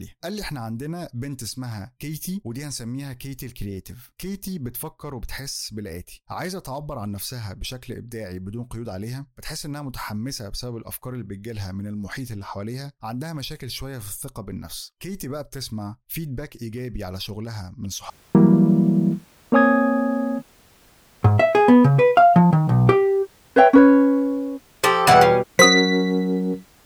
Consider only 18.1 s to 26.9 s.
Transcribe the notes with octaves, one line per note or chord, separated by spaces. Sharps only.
E3 F#3 G3 A#3 E4
A#3 C4 C#5 G#5 D#6 G#6
G#2
E5
G#4
B3
C#3
B4
F5
F3
D#3
B1
G4
B4 C#5 E5 G5
C#4 B4 C#5
F3 G4 A4
E2 B2 G3 E4 F#5
C#4 G4 F5
F#3 C#4 F#4 A#4 C5 D#6 B6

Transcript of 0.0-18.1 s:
ليها. قال لي إحنا عندنا بنت اسمها كيتي ودي هنسميها كيتي ال creative كيتي بتفكر وبتحس بالاتي عايزة تعبر عن نفسها بشكل إبداعي بدون قيود عليها. بتحس إنها متحمسة بسبب الأفكار اللي بتجيلها من المحيط اللي حواليها. عندها مشاكل شوية في الثقة بالنفس. كيتي بقى بتسمع feedback إيجابي على شغلها من صحابها.